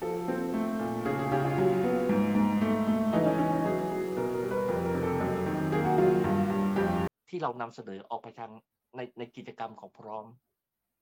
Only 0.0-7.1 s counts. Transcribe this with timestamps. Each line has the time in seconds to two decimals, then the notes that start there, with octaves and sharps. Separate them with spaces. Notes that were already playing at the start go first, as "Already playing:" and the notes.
0.02 F3 A4
0.28 C4
0.54 A3
0.79 A#2
1.05 C#3 G#4
1.19 G#4
1.32 C#3 G4
1.44 F4
1.58 F#3
1.83 B3
2.09 G#2
2.35 G#2
2.61 A3
2.87 A3
3.13 E3 D#4
3.26 C#4
3.39 E3 C#4
3.52 D#4
3.65 F#3 G#4
3.91 F#3
4.16 B2 A#4
4.34 A#4
4.43 G3
4.51 B4
4.69 F2 A#4
4.85 A#4
4.94 C3
5.03 A4
5.20 F#2
5.46 D#3
5.72 A#3 G#4
5.85 F#4
5.98 F#3 F4
6.24 G2
6.50 G2
6.76 F2 G4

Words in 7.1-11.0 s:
ที่เรานำเสนอออกไปทางในในกิจกรรมของพร้อม